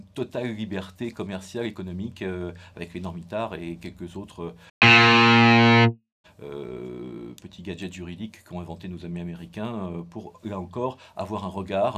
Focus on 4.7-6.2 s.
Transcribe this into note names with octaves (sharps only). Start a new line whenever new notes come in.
A#2